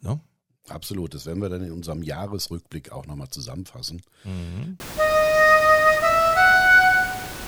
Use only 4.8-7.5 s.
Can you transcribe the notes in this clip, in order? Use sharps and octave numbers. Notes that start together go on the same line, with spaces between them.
D#5
E5
F#5